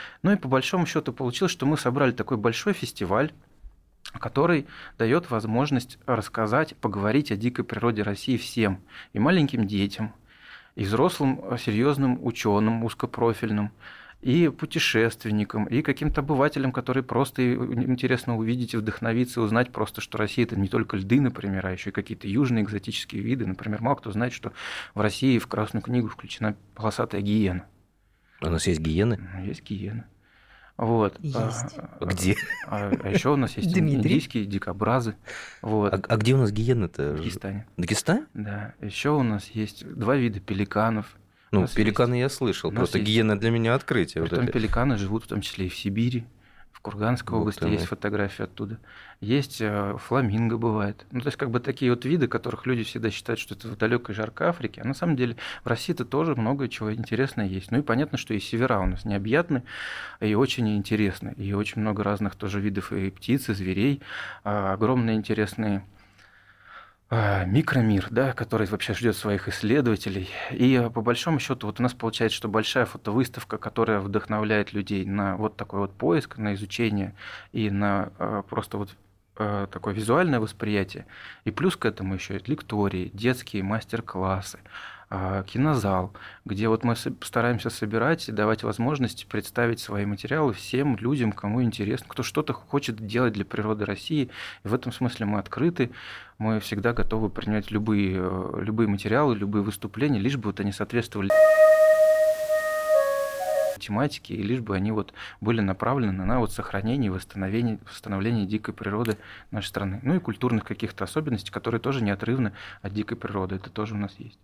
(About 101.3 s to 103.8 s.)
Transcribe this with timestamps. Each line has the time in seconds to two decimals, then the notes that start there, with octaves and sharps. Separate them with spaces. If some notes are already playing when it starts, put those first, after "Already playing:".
Already playing: D#5
102.48 D#5
102.93 C#5
103.40 F#5
103.46 D#5
103.55 C#5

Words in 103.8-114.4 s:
тематике, и лишь бы они вот были направлены на вот сохранение и восстановление, восстановление дикой природы нашей страны. Ну и культурных каких-то особенностей, которые тоже неотрывны от дикой природы. Это тоже у нас есть.